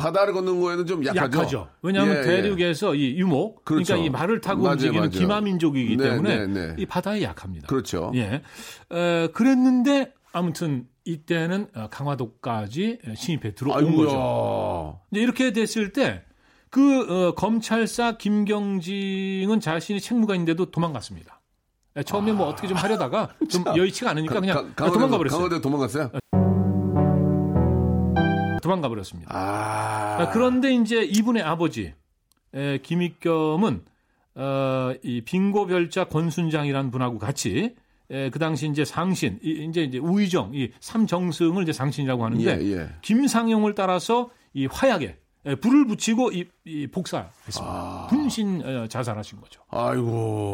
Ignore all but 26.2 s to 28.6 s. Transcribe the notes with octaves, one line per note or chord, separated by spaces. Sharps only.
G2 D3 F#3
F#2 D3 F#3
E2 B2 F#3
G2 E3 G5